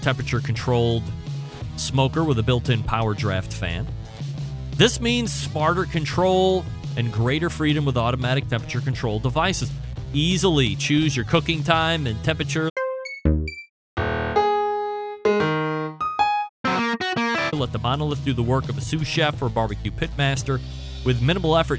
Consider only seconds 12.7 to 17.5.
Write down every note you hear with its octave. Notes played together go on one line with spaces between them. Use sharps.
C5
C#7
D#2
D7
D#1
G#4
G#3
D#3
D#6
G#5
F#3 C4
A#3
F#4
A#3
E4 D5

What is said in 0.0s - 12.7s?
temperature controlled smoker with a built in power draft fan. This means smarter control and greater freedom with automatic temperature control devices. Easily choose your cooking time and temperature.